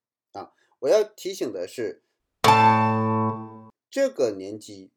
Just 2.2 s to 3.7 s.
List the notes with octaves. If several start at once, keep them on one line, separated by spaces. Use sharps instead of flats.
A2 A5